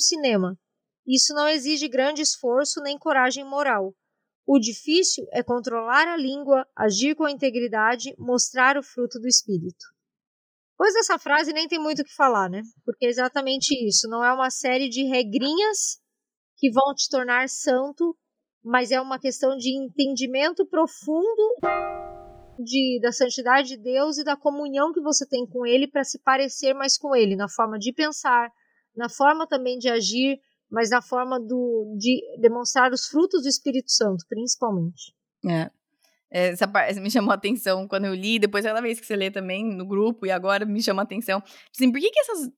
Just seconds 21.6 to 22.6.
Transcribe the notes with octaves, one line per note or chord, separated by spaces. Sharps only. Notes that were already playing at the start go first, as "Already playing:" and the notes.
F4 G4 D#5 F5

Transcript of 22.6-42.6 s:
de, da santidade de Deus e da comunhão que você tem com Ele para se parecer mais com Ele, na forma de pensar, na forma também de agir, mas na forma do, de demonstrar os frutos do Espírito Santo, principalmente. É. Essa parte me chamou a atenção quando eu li, depois aquela vez que você lê também no grupo, e agora me chamou a atenção. Assim, por que, que essas